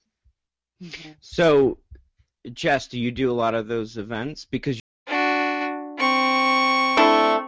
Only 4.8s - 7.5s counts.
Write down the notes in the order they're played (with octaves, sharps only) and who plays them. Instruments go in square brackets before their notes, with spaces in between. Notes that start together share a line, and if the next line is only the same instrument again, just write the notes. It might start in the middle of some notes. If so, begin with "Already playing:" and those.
[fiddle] D4 F#4
C4 C#6
[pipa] A3 D4 E4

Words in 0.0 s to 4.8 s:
So, Jess, do you do a lot of those events? Because